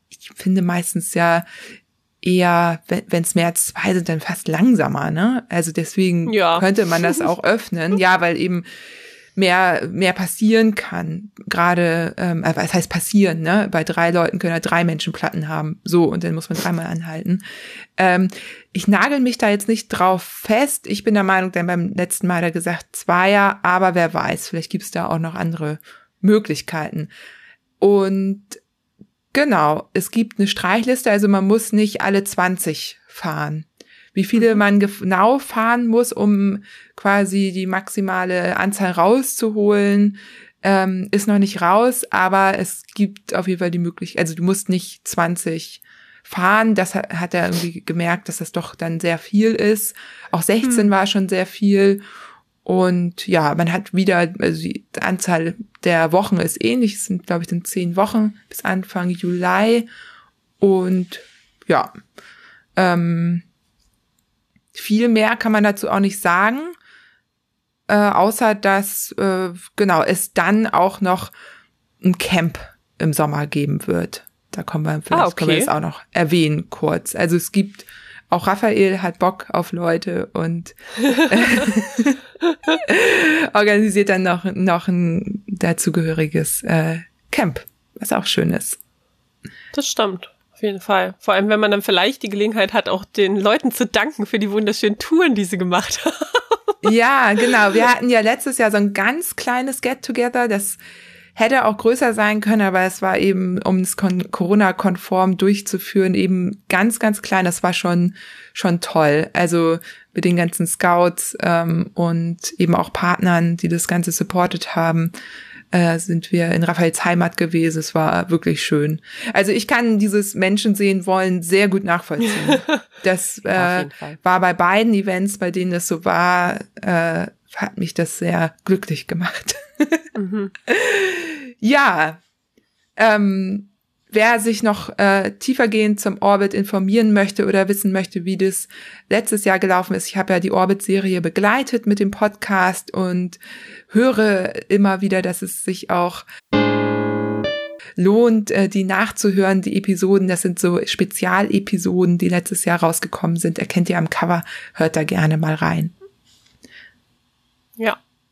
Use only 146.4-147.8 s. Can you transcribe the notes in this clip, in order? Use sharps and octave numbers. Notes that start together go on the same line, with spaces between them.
A2 G#3 D4 C5
D5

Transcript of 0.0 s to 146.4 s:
ich finde meistens ja eher, wenn es mehr als zwei sind, dann fast langsamer, ne? Also deswegen ja. könnte man das auch öffnen. Ja, weil eben mehr, mehr passieren kann. Gerade, ähm, äh, was heißt passieren, ne? Bei drei Leuten können ja drei Menschen Platten haben. So, und dann muss man dreimal anhalten. Ähm, ich nagel mich da jetzt nicht drauf fest. Ich bin der Meinung, denn beim letzten Mal hat er gesagt Zweier, aber wer weiß, vielleicht gibt es da auch noch andere Möglichkeiten. Und genau, es gibt eine Streichliste, also man muss nicht alle 20 fahren wie viele mhm. man genau fahren muss, um quasi die maximale Anzahl rauszuholen, ähm, ist noch nicht raus, aber es gibt auf jeden Fall die Möglichkeit, also du musst nicht 20 fahren, das hat, hat er irgendwie gemerkt, dass das doch dann sehr viel ist. Auch 16 hm. war schon sehr viel. Und ja, man hat wieder, also die Anzahl der Wochen ist ähnlich, es sind, glaube ich, sind zehn Wochen bis Anfang Juli. Und ja, ähm, viel mehr kann man dazu auch nicht sagen, äh, außer dass äh, genau es dann auch noch ein Camp im Sommer geben wird. Da kommen wir vielleicht ah, okay. können wir das auch noch erwähnen kurz. Also es gibt auch Raphael hat Bock auf Leute und organisiert dann noch noch ein dazugehöriges äh, Camp, was auch schön ist. Das stimmt. Auf jeden Fall. Vor allem, wenn man dann vielleicht die Gelegenheit hat, auch den Leuten zu danken für die wunderschönen Touren, die sie gemacht haben. Ja, genau. Wir hatten ja letztes Jahr so ein ganz kleines Get-Together, das hätte auch größer sein können, aber es war eben, um es Corona-konform durchzuführen, eben ganz, ganz klein. Das war schon, schon toll. Also mit den ganzen Scouts ähm, und eben auch Partnern, die das Ganze supportet haben äh, sind wir in Raphaels Heimat gewesen. Es war wirklich schön. Also ich kann dieses Menschen sehen wollen sehr gut nachvollziehen. Das äh, war bei beiden Events, bei denen das so war, äh, hat mich das sehr glücklich gemacht. mhm. Ja, ähm, wer sich noch äh, tiefergehend zum Orbit informieren möchte oder wissen möchte, wie das letztes Jahr gelaufen ist, ich habe ja die Orbit-Serie begleitet mit dem Podcast und höre immer wieder, dass es sich auch